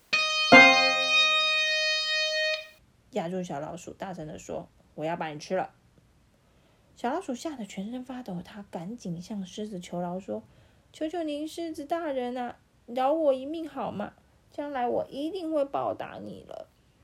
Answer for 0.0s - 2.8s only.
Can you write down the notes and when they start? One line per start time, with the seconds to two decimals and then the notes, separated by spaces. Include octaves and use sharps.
0.13 D#5
0.52 C4 C5 F5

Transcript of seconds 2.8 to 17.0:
压住小老鼠，大声的说：“我要把你吃了！”小老鼠吓得全身发抖，它赶紧向狮子求饶说：“求求您，狮子大人啊，饶我一命好吗？将来我一定会报答你了。”